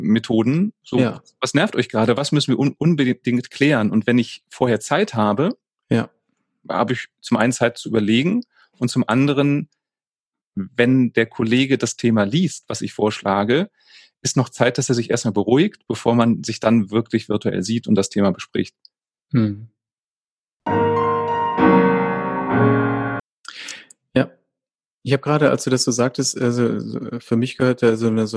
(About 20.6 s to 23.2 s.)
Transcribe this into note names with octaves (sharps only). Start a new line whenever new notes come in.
G#2 D#3 A#3 A#5
C6
A#5
C2 C3 D#3 F#3 A#3
C2 A#2 G#3 C#4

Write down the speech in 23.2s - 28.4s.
Ja. Ich habe gerade, als du das so sagtest, also für mich gehört so eine, so